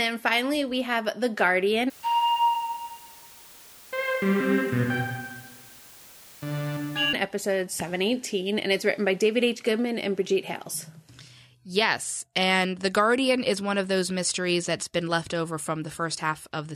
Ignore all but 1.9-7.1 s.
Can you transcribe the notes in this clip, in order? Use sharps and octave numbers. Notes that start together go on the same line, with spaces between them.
A#5
C5
G3
C4
B2
G5
D3
D4 G#5 G#6 F7 F#7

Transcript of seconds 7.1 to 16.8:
episode 718, and it's written by David H. Goodman and Brigitte Hales. Yes, and The Guardian is one of those mysteries that's been left over from the first half of the